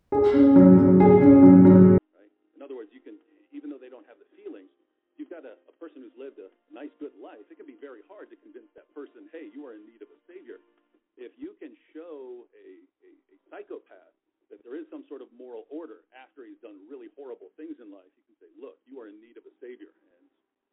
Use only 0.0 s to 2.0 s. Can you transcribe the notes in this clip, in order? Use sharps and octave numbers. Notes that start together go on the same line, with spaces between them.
G#4
C#4
F#3
F#3
G#4
C#4
F#3
F#3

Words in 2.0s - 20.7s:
Right? In other words, you can, even though they don't have the feelings, you've got a, a person who's lived a nice, good life. It can be very hard to convince that person, hey, you are in need of a savior. If you can show a, a, a psychopath that there is some sort of moral order after he's done really horrible things in life, you can say, look, you are in need of a savior. And